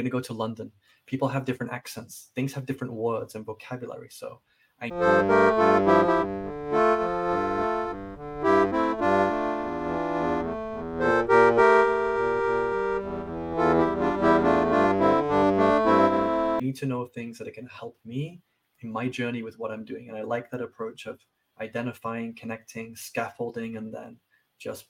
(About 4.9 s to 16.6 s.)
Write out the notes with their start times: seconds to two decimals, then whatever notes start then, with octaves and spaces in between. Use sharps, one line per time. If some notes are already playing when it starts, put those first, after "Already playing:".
Already playing: F3
5.00 G2 A4 C5
5.28 A3 G4 A#4
5.57 G2 F4 A4
5.86 F3 E4 G4
6.07 E4 G4
6.15 G2
6.43 D3
6.72 A3 F4 A4
7.01 F3
7.29 G2
7.58 A3
7.87 G2
8.15 D3
8.43 G2 E4 G4
8.72 A3 C4 E4
9.00 G2 D4 F4
9.29 A3
9.58 E2
9.86 E3
10.15 E2
10.43 A3
10.71 E2
11.00 A#2 A4 C5
11.28 A#2 G4 A#4
11.57 A3 G4 A#4
11.87 A3
12.15 A#2
12.43 A#2
12.71 G3
13.00 E2
13.29 E3
13.57 E2 F4 A4
13.78 E4 G4
13.85 G3
14.00 D4 F4
14.14 E2
14.22 E4 G4
14.43 A3 D4 F4
14.71 G2 D4 F4
15.00 D3 C4 E4
15.28 G2 D4
15.57 A3 D4
15.86 G2 C4 E4
16.14 A3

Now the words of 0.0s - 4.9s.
going to go to London. People have different accents. Things have different words and vocabulary. So I